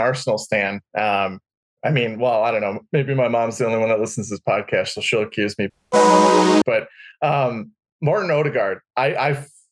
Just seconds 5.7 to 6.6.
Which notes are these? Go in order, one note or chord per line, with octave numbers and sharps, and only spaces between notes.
F#3 G#3 D#4 B4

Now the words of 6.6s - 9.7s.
But um, Martin Odegaard, I, I,